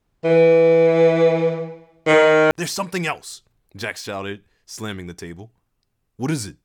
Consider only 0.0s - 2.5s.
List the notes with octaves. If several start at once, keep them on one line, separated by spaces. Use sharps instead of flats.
E3
D#3